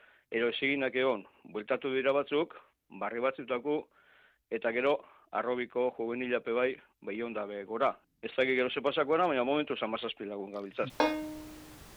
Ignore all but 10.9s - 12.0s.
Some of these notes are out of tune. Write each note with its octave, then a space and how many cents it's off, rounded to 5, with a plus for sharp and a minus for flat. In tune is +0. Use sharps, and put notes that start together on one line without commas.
D#4 -20